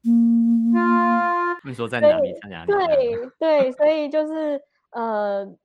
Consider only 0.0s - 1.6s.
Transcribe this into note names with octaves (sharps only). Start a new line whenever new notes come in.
A#3
F4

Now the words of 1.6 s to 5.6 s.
你说在哪里？在哪里？对对，所以就是呃，